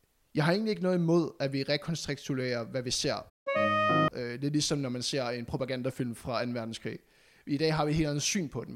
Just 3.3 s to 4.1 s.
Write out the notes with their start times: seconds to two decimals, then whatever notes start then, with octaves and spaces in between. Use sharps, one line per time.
3.47 C#5
3.55 G#2 D#5
3.89 D#3 F#3 C4 F4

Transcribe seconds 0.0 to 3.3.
jeg har egentlig ikke noget imod, at vi rekonstrukturerer, hvad vi ser.